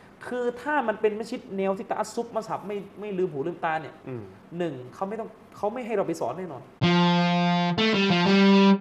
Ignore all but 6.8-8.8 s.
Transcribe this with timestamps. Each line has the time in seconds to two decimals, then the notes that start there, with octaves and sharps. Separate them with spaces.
6.83 F3
7.78 A3
7.94 G3
8.10 F3
8.26 G3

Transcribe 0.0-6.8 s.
คือถ้ามันเป็นมัสยิดแนวที่ตะอัสซุบมัสฮับไม่ไม่ลืมหูลืมตาเนี่ยอืมหนึ่งเขาไม่ต้องเขาไม่ให้เราไปสอนแน่นอน